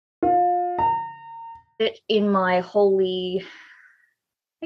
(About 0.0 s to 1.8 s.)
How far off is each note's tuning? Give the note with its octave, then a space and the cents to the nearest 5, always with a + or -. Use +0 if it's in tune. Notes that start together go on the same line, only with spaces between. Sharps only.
F4 +25
A#5 -30